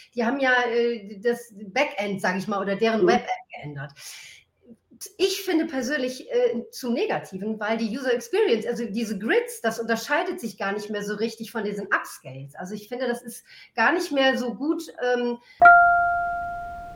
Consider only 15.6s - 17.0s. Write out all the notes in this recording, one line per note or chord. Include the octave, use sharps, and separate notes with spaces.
F5 F6